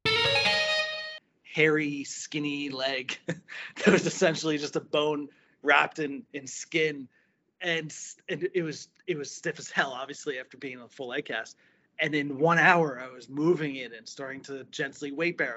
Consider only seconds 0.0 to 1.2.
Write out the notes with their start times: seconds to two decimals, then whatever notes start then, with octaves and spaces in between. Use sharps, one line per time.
0.06 A4
0.16 A#4
0.25 C#5
0.35 G#5
0.45 D#5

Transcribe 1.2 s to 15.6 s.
hairy, skinny leg that was essentially just a bone wrapped in in skin, and and it was it was stiff as hell. Obviously, after being on full leg cast, and in one hour I was moving it and starting to gently weight bear.